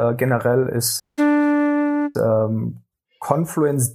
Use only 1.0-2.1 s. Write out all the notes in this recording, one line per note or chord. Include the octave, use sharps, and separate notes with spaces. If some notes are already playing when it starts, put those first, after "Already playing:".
D4